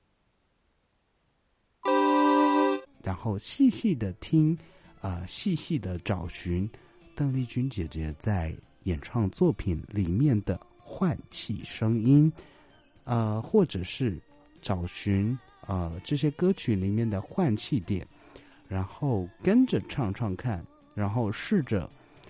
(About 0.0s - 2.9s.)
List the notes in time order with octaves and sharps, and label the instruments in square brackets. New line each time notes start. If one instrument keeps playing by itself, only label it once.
[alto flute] D4 [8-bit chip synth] G4 C5 [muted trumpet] B5